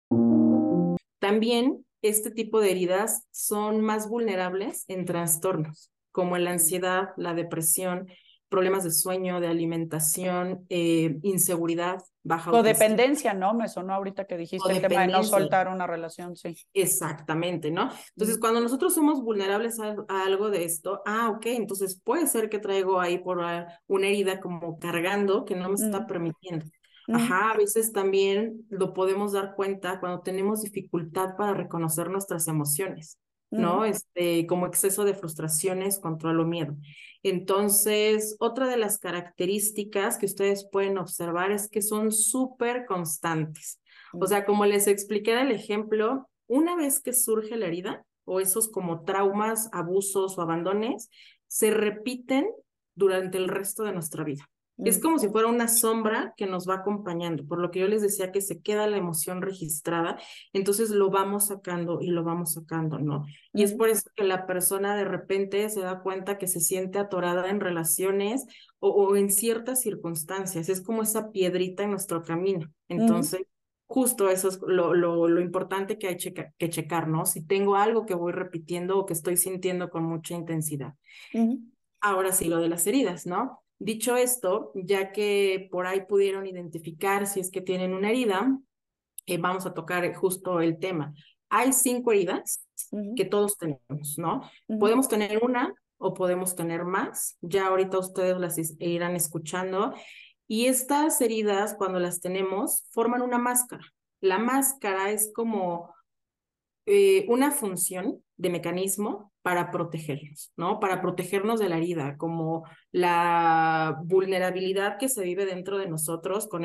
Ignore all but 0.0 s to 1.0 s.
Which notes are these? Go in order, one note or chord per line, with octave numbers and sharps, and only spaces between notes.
A#2
D#4
C4
F3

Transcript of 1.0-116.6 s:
también este tipo de heridas son más vulnerables en trastornos, como la ansiedad, la depresión, problemas de sueño, de alimentación, eh, inseguridad, baja Codependencia, ¿no? Me sonó ahorita que dijiste el tema de no soltar una relación, sí. Exactamente, ¿no? Entonces, cuando nosotros somos vulnerables a, a, algo de esto, ah, ok, entonces puede ser que traigo ahí por una herida como cargando que no me está mm. permitiendo. Mm. Ajá, a veces también lo podemos dar cuenta cuando tenemos dificultad para reconocer nuestras emociones. ¿No? Este, como exceso de frustraciones, control o miedo. Entonces, otra de las características que ustedes pueden observar es que son súper constantes. O sea, como les expliqué en el ejemplo, una vez que surge la herida o esos como traumas, abusos o abandones, se repiten durante el resto de nuestra vida. Es como si fuera una sombra que nos va acompañando, por lo que yo les decía que se queda la emoción registrada, entonces lo vamos sacando y lo vamos sacando, ¿no? Y es por eso que la persona de repente se da cuenta que se siente atorada en relaciones o, en ciertas circunstancias, es como esa piedrita en nuestro camino. Entonces, justo eso es lo, lo, lo importante que hay que checar, ¿no? Si tengo algo que voy repitiendo o que estoy sintiendo con mucha intensidad. Ahora sí, lo de las heridas, ¿no? Dicho esto, ya que por ahí pudieron identificar si es que tienen una herida, eh, vamos a tocar justo el tema. Hay cinco heridas que todos tenemos, ¿no? Podemos tener una o podemos tener más. Ya ahorita ustedes las irán escuchando. Y estas heridas, cuando las tenemos, forman una máscara. La máscara es como eh, una función de mecanismo para protegernos, ¿no? Para protegernos de la herida, como la vulnerabilidad que se vive dentro de nosotros con